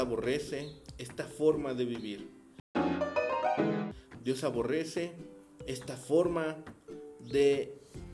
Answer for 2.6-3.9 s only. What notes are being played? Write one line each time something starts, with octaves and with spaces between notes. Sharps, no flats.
E2 D#3 F3 F#3 C#4 D4
D5
B4 D5 D#5 D#7
C5 A#5
D#5 F#5 G5
D3 E3 G#3